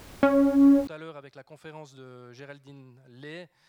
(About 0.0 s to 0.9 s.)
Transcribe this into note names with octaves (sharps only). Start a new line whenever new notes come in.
C#4